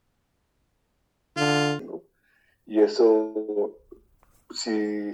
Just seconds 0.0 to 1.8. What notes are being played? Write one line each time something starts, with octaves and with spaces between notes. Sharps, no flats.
D3 F4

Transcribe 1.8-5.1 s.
¿no? Y eso, si